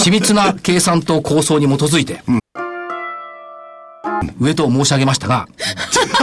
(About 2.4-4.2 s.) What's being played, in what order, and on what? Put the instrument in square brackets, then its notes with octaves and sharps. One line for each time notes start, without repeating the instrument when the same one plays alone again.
[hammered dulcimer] F4 D5 F5
E5
G#3 E4 F4